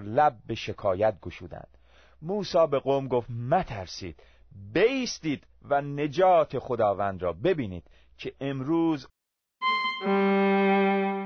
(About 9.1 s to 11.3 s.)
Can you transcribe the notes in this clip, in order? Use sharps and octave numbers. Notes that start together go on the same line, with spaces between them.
C6
G3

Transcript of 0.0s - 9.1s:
لب به شکایت گشودند. موسا به قوم گفت مترسید بیستید و نجات خداوند را ببینید که امروز